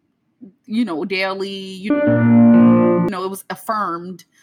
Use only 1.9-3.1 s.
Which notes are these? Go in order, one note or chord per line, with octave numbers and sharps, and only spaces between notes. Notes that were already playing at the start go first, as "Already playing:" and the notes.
Already playing: D4
A#2
F3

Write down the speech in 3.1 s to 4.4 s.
know, it was affirmed